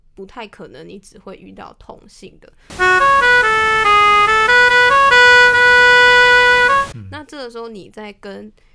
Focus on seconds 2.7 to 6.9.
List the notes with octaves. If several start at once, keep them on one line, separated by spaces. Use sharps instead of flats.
F#4
C#5
B4
A4
G#4
A4
B4
B4
C#5
B4
B4
C#5